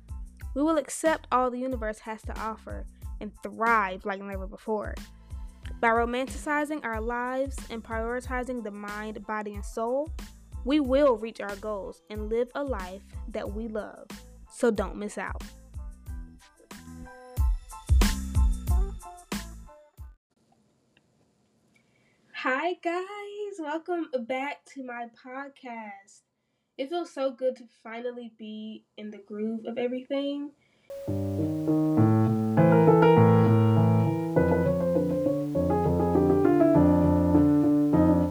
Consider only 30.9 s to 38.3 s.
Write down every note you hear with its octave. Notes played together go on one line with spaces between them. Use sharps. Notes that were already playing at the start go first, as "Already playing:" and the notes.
Already playing: C#5
G2
D#3
D#3
A2
A2
E3 C5
A#4
E3 A4
A#4
A2
A2
E3
E3
F2 B4
B4
F2 C#5
C5
D3 B4
C5
D3 C#5
F2 C#5
G#4
F2 A4
G#4
D3 G4
G4
D3 F4
E4
F2 D4
F2
D3
D3
F2 D#4
D4